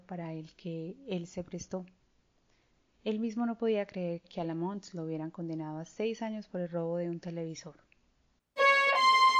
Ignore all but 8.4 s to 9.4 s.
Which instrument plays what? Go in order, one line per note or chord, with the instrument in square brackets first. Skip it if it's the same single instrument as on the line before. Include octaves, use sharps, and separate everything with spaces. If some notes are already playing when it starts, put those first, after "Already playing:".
[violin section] C#5
C6